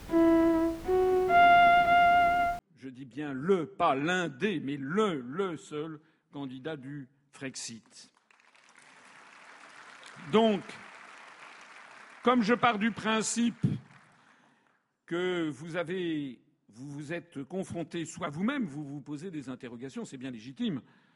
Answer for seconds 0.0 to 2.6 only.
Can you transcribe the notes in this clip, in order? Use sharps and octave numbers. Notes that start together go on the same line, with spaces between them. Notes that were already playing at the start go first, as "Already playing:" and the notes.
E4
F#4
F5
F5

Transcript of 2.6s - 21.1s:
je dis bien le, pas l'un des, mais le, le seul candidat du Frexit. Donc, comme je pars du principe que vous avez, vous êtes confronté, soit vous-même, vous vous posez des interrogations, c'est bien légitime.